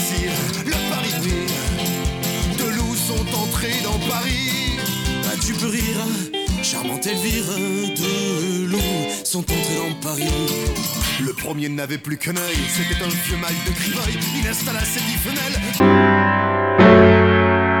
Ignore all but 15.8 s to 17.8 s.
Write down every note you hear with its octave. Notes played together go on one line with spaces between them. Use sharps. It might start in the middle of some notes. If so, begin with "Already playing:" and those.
Already playing: G2 F#3 C4 E4
F#2 F#3 A3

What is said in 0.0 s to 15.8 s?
cire, le Paris brille. De loups sont entrés dans Paris. Ah, tu peux rire, charmante Elvire. De loups sont entrés dans Paris. Le premier n'avait plus qu'un œil, c'était un vieux mal de Criveuil. Il installa ses dix fenêtres